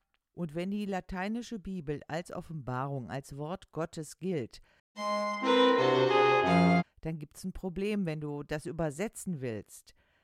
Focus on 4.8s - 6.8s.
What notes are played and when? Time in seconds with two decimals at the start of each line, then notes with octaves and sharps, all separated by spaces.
4.97 G#3 C6
5.42 C4 E4 A#4 B4
5.79 C3 D4 F#4 C5
6.10 G#4
6.42 F#2 F3 F5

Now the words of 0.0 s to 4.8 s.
Und wenn die lateinische Bibel als Offenbarung, als Wort Gottes gilt,